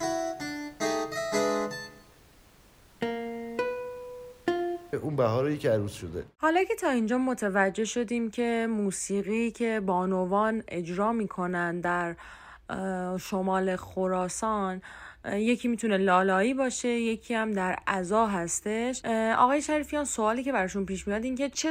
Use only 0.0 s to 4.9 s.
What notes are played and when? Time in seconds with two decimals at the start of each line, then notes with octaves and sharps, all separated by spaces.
0.01 E4 F#4
0.40 D4
0.80 A3 D#4 G4 G#4
1.12 D#5 E5
1.32 G#3 D4 G#4 B4 E5
1.71 A5
3.02 A#3
3.59 B4
4.48 F4